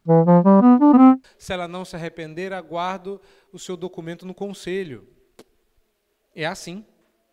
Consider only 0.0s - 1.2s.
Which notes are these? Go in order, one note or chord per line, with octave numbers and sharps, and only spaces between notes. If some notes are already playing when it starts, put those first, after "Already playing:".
E3
F3
G3
B3
D4
B3
C4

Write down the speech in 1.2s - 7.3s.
Se ela não se arrepender, aguardo o seu documento no conselho. É assim